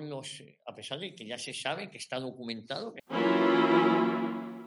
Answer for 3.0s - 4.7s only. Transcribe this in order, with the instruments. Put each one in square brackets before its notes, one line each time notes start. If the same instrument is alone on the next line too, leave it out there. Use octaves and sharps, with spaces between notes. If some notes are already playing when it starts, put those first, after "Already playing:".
[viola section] E3 F#3 A#3 C#4 E4 F4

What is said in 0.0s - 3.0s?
los, a pesar de que ya se sabe que está documentado, que